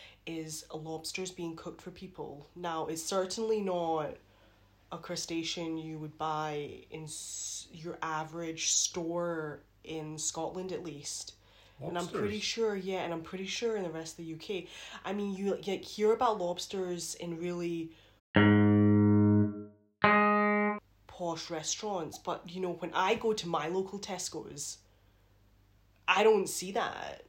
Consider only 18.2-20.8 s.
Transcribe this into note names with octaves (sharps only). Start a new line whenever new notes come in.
G#2
G#3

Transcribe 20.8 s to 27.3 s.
posh restaurants, but you know, when I go to my local Tesco's, I don't see that.